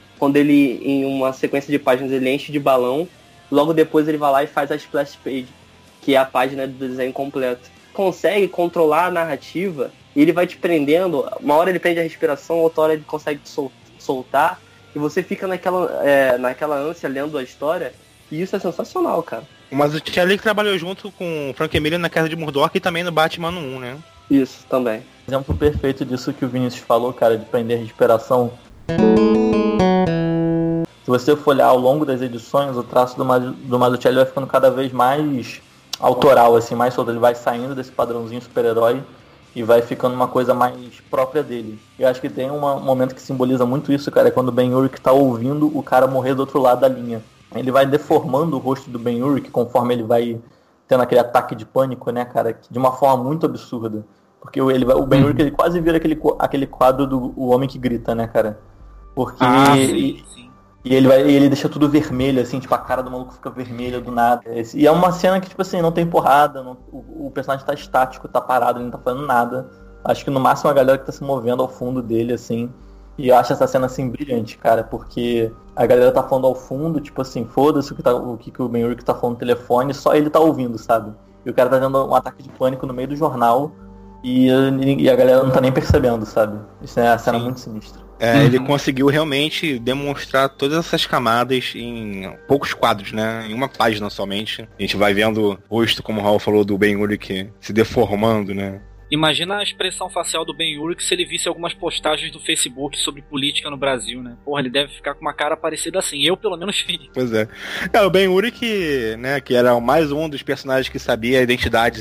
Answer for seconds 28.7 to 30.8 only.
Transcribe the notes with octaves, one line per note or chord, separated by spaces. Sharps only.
E3
F#3 A3 E4 A4
G#3
B3
G#3
F#3
E3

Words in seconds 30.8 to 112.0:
Se você for olhar ao longo das edições, o traço do, do Mazzucchelli vai ficando cada vez mais autoral, assim, mais solto. Ele vai saindo desse padrãozinho super-herói e vai ficando uma coisa mais própria dele. Eu acho que tem uma, um momento que simboliza muito isso, cara, é quando o Ben Urich tá ouvindo o cara morrer do outro lado da linha. Ele vai deformando o rosto do Ben Urich conforme ele vai tendo aquele ataque de pânico, né, cara, de uma forma muito absurda. Porque ele vai, o Ben Urich ele quase vira aquele, aquele quadro do o Homem que Grita, né, cara? Porque ah, sim, sim. E ele, vai, ele deixa tudo vermelho, assim, tipo, a cara do maluco fica vermelha do nada. E é uma cena que, tipo assim, não tem porrada, não, o, o, personagem tá estático, tá parado, ele não tá fazendo nada. Acho que no máximo a galera que tá se movendo ao fundo dele, assim. E eu acho essa cena, assim, brilhante, cara, porque a galera tá falando ao fundo, tipo assim, foda-se o que, tá, o que, que o Ben Urich tá falando no telefone, só ele tá ouvindo, sabe? E o cara tá tendo um ataque de pânico no meio do jornal, E, e a galera não tá nem percebendo, sabe? Isso é a cena Sim. muito sinistra. É, uhum. Ele conseguiu realmente demonstrar todas essas camadas em poucos quadros, né? Em uma página somente. A gente vai vendo o rosto, como o Raul falou, do Ben Urich se deformando, né? Imagina a expressão facial do Ben Urich se ele visse algumas postagens do Facebook sobre política no Brasil, né? Porra, ele deve ficar com uma cara parecida assim. Eu, pelo menos, vi. Pois é. é o Ben Urich, né, que era mais um dos personagens que sabia a identidade